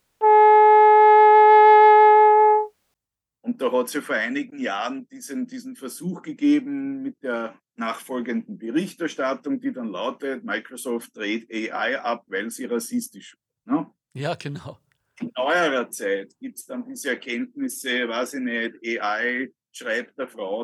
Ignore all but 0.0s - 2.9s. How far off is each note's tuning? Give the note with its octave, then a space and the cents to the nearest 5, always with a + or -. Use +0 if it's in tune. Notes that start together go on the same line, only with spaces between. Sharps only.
G#4 +45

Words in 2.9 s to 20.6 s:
Und da hat es ja vor einigen Jahren diesen, diesen Versuch gegeben mit der nachfolgenden Berichterstattung, die dann lautet, Microsoft dreht AI ab, weil sie rassistisch ist. Ne? Ja, genau. In neuerer Zeit gibt es dann diese Erkenntnisse, weiß ich nicht, AI schreibt der Frau